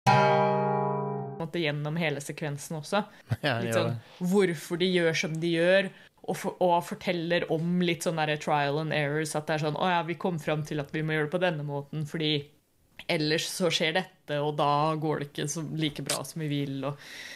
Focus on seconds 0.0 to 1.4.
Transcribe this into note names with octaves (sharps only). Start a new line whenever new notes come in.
C#3 G3 A#4 D#5